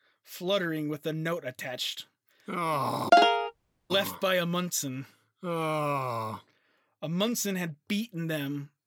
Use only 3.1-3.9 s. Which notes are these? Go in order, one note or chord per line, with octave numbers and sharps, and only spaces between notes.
G#4 A#4 F5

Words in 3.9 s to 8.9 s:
left by Amundsen. Oh. Amundsen had beaten them